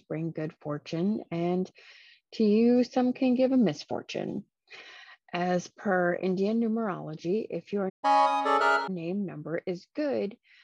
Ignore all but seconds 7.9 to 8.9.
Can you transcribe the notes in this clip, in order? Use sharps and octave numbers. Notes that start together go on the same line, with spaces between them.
C#4 C#5 D#5 G#5 B5
D#6
C#4 G#4 A4 D5
G#4 A#4 E5 F6 F#6